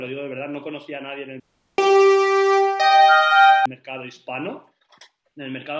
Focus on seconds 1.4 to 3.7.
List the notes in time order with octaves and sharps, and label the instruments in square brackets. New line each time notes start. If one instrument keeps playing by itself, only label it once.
[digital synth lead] G4
[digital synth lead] D#5 [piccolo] G5
[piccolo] F6
G5